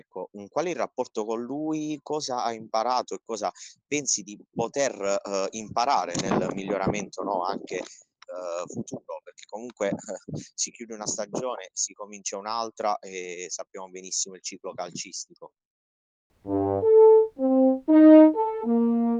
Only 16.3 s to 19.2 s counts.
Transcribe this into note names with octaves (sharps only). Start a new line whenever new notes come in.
G2
A4
C4
D#4
A4
A#3